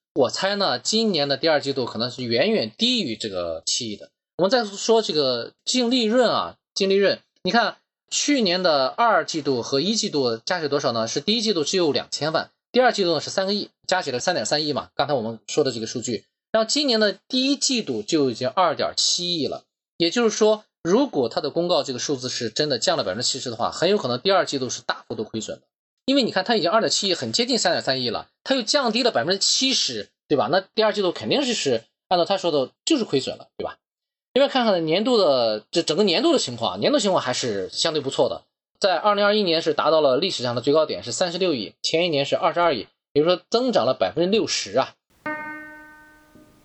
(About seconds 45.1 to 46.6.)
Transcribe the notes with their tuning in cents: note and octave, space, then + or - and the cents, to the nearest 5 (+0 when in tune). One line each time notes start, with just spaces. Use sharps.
D#4 -40